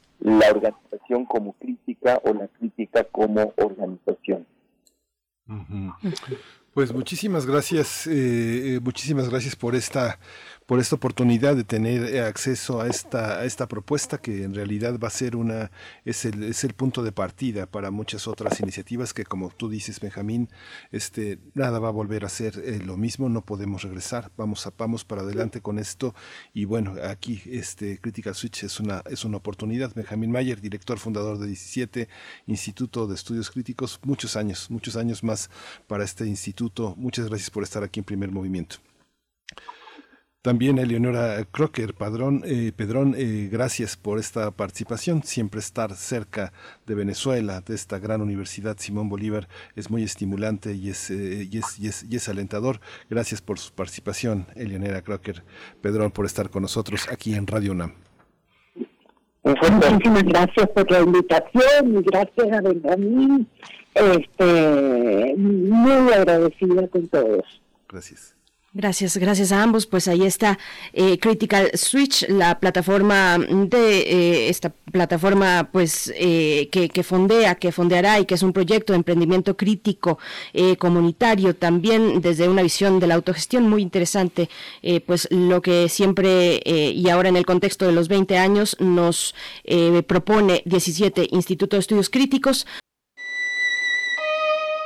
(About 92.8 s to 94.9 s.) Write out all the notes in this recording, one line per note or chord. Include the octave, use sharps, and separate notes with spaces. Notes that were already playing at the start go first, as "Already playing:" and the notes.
B6
D#5